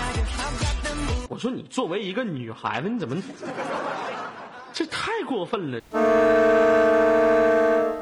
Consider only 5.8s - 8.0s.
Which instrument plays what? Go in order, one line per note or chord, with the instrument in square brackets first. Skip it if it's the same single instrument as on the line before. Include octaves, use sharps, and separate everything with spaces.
[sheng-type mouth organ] A3 A#3 D#4 A4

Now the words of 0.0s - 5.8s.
我说你作为一个女孩子，你怎么这太过分了？